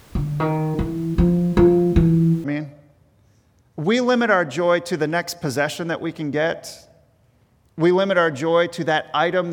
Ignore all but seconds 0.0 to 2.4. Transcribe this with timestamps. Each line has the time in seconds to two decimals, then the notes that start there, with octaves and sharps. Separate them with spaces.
0.15 D3
0.40 D#3
0.79 E3
1.18 F3
1.57 F3
1.96 E3